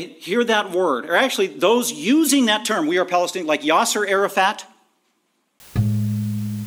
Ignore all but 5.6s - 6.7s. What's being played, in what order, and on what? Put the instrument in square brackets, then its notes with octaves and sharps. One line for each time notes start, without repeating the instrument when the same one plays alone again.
[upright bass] A2 G#3